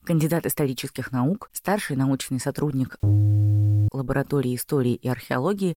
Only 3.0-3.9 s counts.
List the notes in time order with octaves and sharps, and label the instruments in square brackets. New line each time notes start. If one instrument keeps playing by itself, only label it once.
[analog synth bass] G#2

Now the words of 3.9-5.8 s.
лаборатории истории и археологии